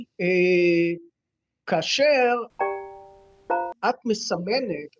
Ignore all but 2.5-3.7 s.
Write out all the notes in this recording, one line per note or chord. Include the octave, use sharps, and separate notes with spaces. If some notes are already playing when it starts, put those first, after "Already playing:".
G4 D5 G5 A#5
F4 C5 F5 A#5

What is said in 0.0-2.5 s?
אה, כאשר